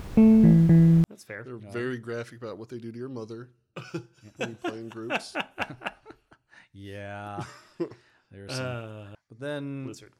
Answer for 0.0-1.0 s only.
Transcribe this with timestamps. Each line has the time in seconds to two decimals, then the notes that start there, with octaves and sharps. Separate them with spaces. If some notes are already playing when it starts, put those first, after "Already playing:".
0.17 A3
0.44 E3
0.69 E3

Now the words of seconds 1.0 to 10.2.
That's fair. They're very graphic about what they do to your mother when you play in groups. Yeah. There's some, Uh, but then Blizzard.